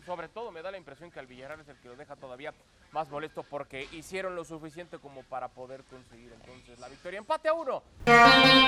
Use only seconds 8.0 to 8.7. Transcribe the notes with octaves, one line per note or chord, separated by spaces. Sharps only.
A#3
C4
C4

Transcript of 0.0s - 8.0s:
Sobre todo me da la impresión que al Villarreal es el que lo deja todavía más molesto porque hicieron lo suficiente como para poder conseguir entonces la victoria. Empate a uno